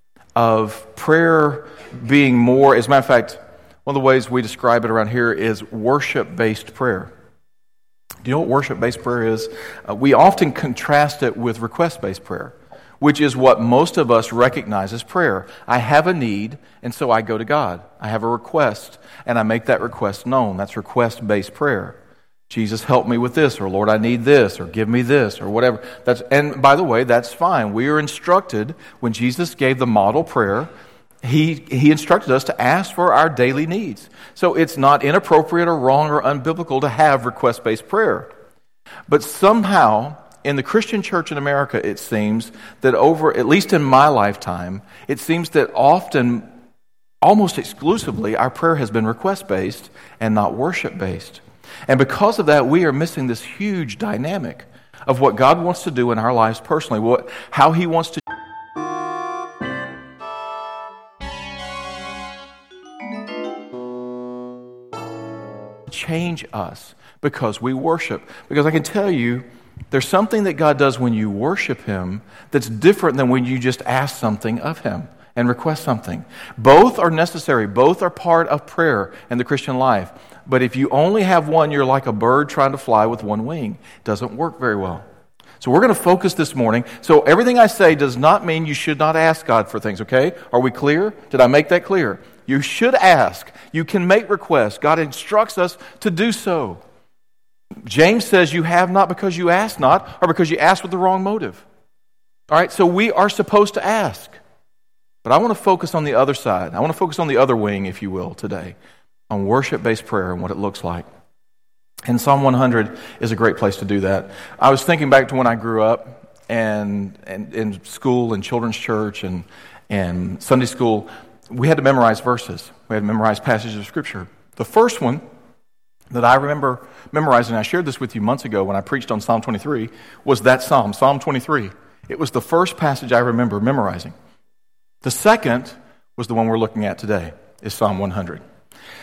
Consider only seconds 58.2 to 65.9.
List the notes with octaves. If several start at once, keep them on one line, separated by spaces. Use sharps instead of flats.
A5 G6
D#3 F4 F#4 D6
C2 C5 D5 B6 F#7
G3 A4 D5 E5
C2 G3 C#4 A5 B5
F#5 C6 C#6
F#4
D#4 F#5
G#3 A#3 B3 D5
A4 E5 D#6
A3 D4 F4 B4 D#5 C6
E4 G4 F#5 G5
B2
A#2 G3 C#4 E4 A4
G#2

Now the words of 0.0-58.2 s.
of prayer being more, as a matter of fact, one of the ways we describe it around here is worship based prayer. Do you know what worship based prayer is? Uh, we often contrast it with request based prayer which is what most of us recognize as prayer. I have a need, and so I go to God. I have a request, and I make that request known. That's request based prayer. Jesus, help me with this, or Lord, I need this, or give me this, or whatever. That's, and by the way, that's fine. We are instructed when Jesus gave the model prayer, he, he instructed us to ask for our daily needs. So it's not inappropriate or wrong or unbiblical to have request based prayer. But somehow, in the Christian church in America, it seems that over, at least in my lifetime, it seems that often, almost exclusively, our prayer has been request based and not worship based. And because of that, we are missing this huge dynamic of what God wants to do in our lives personally, what, how He wants to